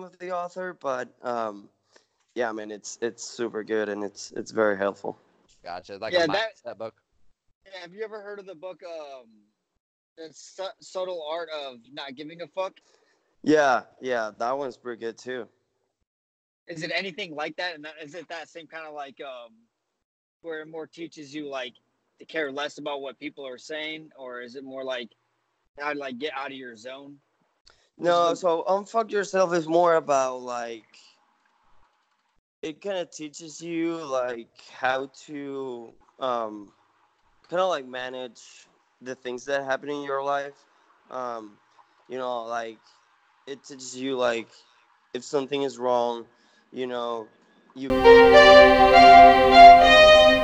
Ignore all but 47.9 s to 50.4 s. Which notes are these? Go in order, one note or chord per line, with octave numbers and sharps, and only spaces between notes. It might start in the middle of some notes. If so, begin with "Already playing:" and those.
Already playing: C4 G4
A#4
D5
F5
F5
D#5
C4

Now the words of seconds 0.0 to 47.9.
of the author, but um, yeah, I mean, it's it's super good and it's it's very helpful. gotcha. Like Yeah, a that- mindset book. Yeah, have you ever heard of the book, um, "The Su- Subtle Art of Not Giving a Fuck"? Yeah, yeah, that one's pretty good too. Is it anything like that? And that, is it that same kind of like um, where it more teaches you like to care less about what people are saying, or is it more like how to like get out of your zone? No, so unfuck yourself is more about like it kind of teaches you like how to um kind of like manage the things that happen in your life. Um, you know, like it teaches you like if something is wrong, you know, you